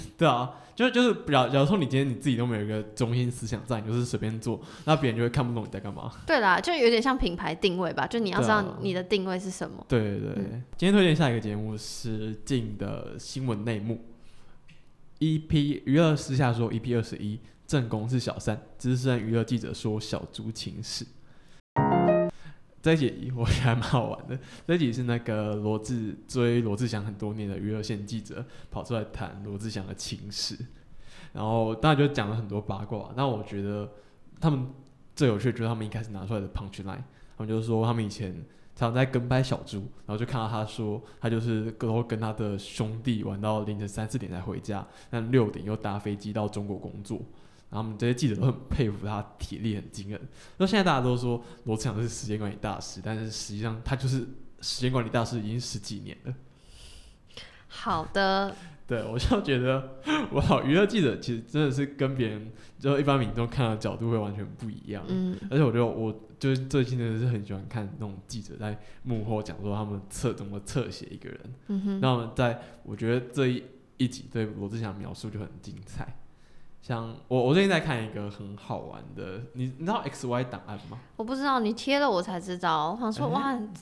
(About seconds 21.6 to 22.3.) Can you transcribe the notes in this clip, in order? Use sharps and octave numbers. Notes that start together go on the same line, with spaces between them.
C#2 A#5
F3 F5
D#5